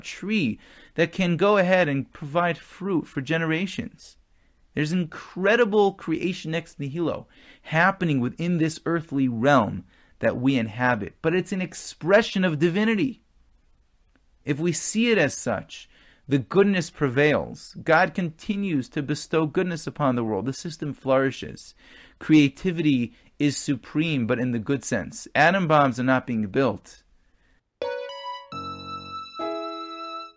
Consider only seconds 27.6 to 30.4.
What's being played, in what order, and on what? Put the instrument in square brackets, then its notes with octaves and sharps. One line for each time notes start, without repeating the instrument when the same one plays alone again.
[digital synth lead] B4 [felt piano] C#5 A#5
[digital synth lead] B5
[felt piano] F#1 [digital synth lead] E6
[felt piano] E4 G#4 E5